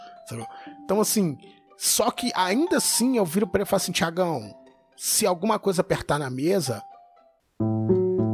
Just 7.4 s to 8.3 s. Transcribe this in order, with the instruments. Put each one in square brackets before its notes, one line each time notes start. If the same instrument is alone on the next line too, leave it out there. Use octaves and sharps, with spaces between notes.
[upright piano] A2
F#3
A2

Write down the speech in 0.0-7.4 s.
Sabe? Então, assim, só que ainda assim eu viro para ele e falo assim: Tiagão, se alguma coisa apertar na mesa,